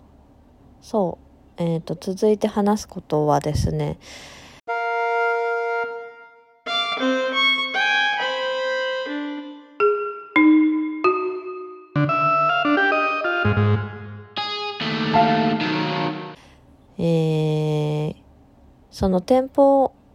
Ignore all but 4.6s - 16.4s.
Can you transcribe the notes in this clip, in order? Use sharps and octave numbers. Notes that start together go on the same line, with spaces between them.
A#4 F5
F5 D6
C4 C5
C#6
G5 G#5
C5 B5
D4
G#4
D#4
F#4
D3
E5
F5
D4
G4
D#5
F4
G#2
G#2
G#4
D#2 A3
F5 A5
D#3 F#3